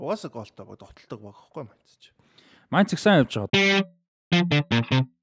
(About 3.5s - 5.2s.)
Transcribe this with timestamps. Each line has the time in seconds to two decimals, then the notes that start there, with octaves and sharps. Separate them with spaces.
3.54 G3
4.33 F3
4.52 D3
4.72 A#2
4.92 C3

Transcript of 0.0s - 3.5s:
Угаасаа голтой баг тогтолдог баг ихгүй Майнц ч. Майнц их сайн явж байгаа.